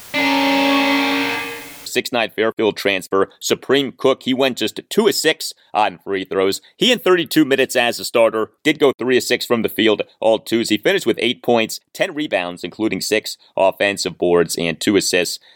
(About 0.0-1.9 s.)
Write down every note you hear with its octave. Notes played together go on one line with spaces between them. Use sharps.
C#4 D4 A#4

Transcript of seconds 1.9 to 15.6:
6 9 Fairfield transfer. Supreme Cook, he went just 2 of 6 on free throws. He in 32 minutes as a starter did go 3 of 6 from the field, all twos. He finished with 8 points, 10 rebounds, including 6 offensive boards and 2 assists